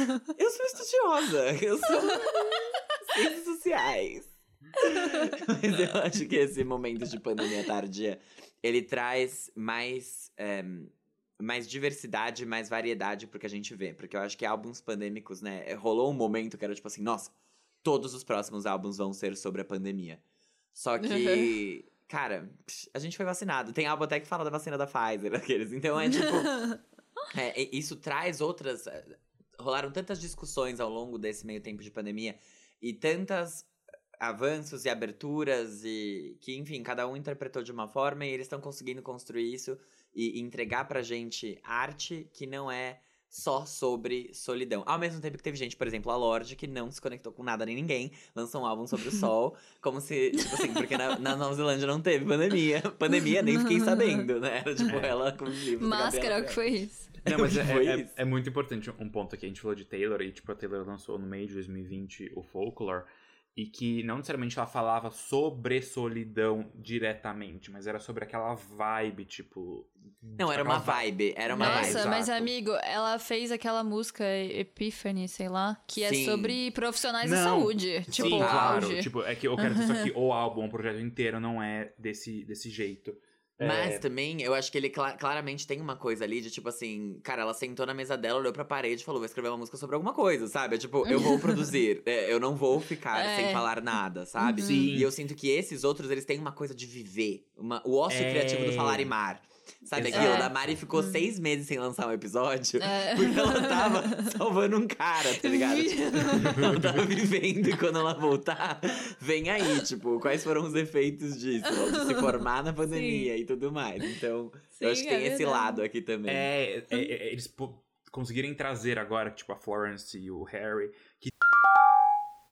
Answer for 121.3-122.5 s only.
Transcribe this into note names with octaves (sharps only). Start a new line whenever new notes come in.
F6
D6
G5
G#5